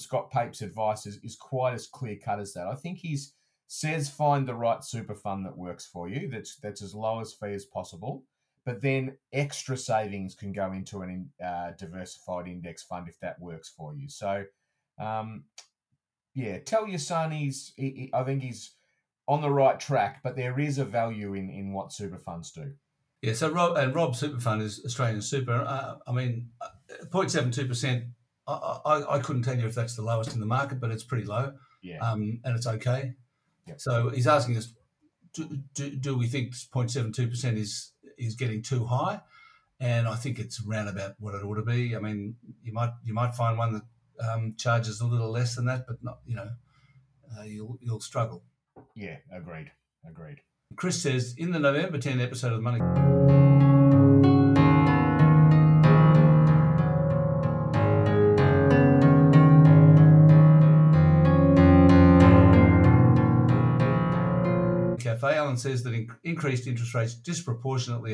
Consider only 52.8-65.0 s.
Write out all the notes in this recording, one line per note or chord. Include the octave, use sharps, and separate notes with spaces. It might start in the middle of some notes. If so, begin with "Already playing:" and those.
Already playing: F1
C#3
D#2
C#4
G#2
F#4
D#2
B3
D#3
D#4
A#1
A#1
F1
F#3
A#2
A#2
G#1
G#3
F#1
B3
D#3
D#3
G#1
F#3
A#1
A#1
F2
C#4
F2
F2
G#1
A#3
B2
B2
A#1
A#1
B1
F4